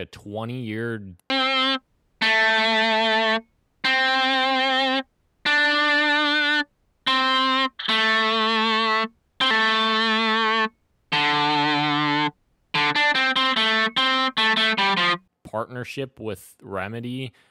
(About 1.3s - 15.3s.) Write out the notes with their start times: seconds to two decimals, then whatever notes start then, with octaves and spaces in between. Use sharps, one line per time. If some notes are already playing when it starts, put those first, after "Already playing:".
Already playing: C4
2.22 A3
3.85 C4
5.46 D4
7.07 C4
7.89 A3
9.41 C4
9.51 A3
11.13 D3
12.75 D3
12.96 D4
13.15 C4
13.36 C4
13.57 A3
13.97 C4
14.38 A3
14.57 A3
14.78 G3
14.97 F3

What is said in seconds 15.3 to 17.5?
partnership with Remedy